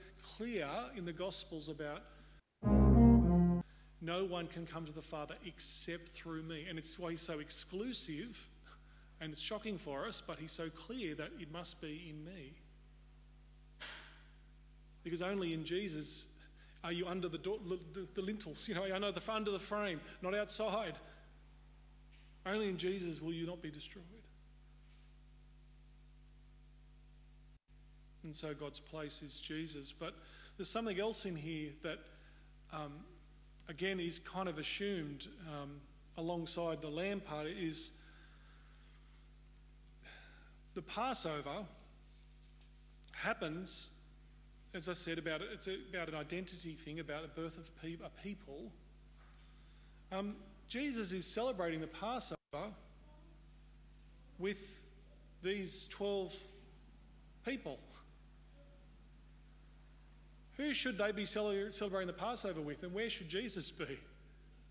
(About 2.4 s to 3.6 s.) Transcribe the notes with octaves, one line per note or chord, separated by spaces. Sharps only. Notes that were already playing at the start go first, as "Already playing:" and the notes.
C2 C3 G#3
A#3
F3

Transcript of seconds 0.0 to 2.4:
clear in the Gospels about